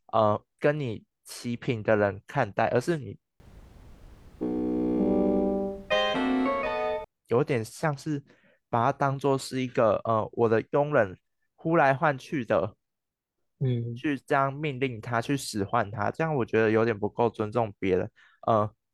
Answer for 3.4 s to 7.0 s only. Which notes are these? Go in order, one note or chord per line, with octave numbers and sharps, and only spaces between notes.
B1
G3
G#3 G4 C5 D#5
A3 A#3 C4 D4 F#4
C#5
B3 A4 D#5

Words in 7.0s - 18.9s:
有点像是把他当做是一个呃我的佣人，呼来唤去的，嗯，去这样命令他去使唤他，这样我觉得有点不够尊重别人。呃，